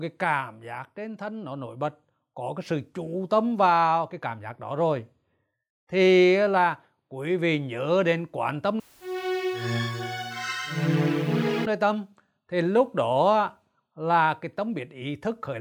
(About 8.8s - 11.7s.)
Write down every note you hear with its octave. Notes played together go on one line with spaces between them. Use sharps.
F#4
A#2 C#6 G#6 A6
F#5
C6 E6 F#6 G6 A#6 C7
D3 E3
E3 A#3 G#4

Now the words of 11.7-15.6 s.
nơi tâm. Thì lúc đó là cái tâm biệt ý thức khởi